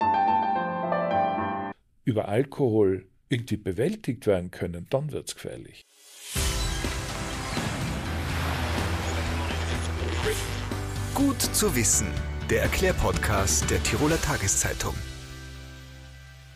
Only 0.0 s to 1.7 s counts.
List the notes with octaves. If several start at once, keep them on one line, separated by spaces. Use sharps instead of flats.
G2 A5
G5
G2 A5
G5
F3 C5
F3 E5
D5
E5
G2 G5
G2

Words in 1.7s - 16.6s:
über Alkohol irgendwie bewältigt werden können, dann wird es gefährlich. Gut zu wissen, der Erklärpodcast der Tiroler Tageszeitung.